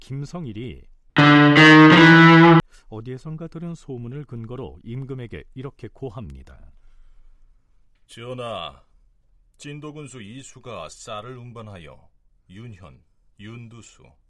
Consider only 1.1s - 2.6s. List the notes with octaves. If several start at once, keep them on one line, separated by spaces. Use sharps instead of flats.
D3
D#3
F3
E3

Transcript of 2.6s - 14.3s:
어디에선가 들은 소문을 근거로 임금에게 이렇게 고합니다. 전하, 진도군수 이수가 쌀을 운반하여 윤현, 윤두수,